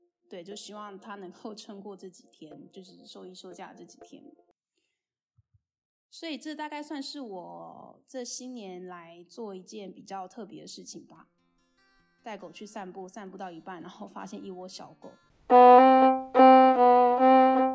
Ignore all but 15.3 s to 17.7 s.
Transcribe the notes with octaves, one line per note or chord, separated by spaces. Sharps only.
B3
C4
C4
B3
C4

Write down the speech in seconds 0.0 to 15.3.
对，就希望他能够撑过这几天，就是兽医休假这几天。所以这大概算是我这新年来做一件比较特别的事情吧。带狗去散步，散步到一半，然后发现一窝小狗，